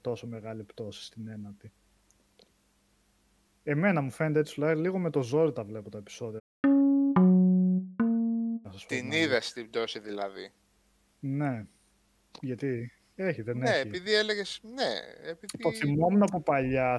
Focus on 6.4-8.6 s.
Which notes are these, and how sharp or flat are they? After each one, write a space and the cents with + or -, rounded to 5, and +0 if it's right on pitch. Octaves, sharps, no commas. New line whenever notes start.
C#4 +0
F#3 -10
A#3 -30